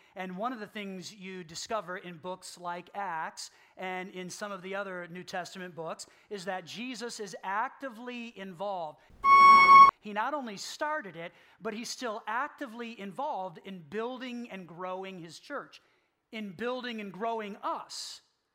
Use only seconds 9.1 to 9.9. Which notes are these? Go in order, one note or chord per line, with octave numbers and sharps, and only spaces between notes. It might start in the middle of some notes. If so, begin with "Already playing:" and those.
C#6